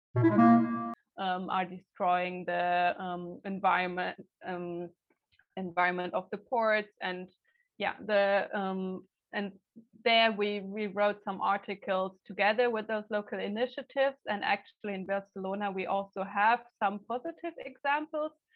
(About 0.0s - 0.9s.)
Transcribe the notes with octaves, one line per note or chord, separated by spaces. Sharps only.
B2
E4
G#3
A#3